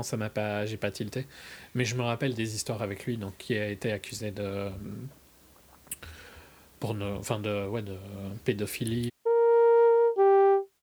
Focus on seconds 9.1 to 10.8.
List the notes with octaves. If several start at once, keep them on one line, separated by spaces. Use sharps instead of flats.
A#4
G4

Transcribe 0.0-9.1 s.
ça m'a pas, j'ai pas tilté. Mais je me rappelle des histoires avec lui, donc qui a été accusé de porno, enfin de, ouais, de pédophilie.